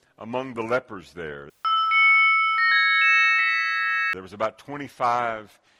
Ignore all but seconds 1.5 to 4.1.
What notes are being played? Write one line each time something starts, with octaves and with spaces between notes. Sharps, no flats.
E6
C#7
A#6
G#6
E7
B6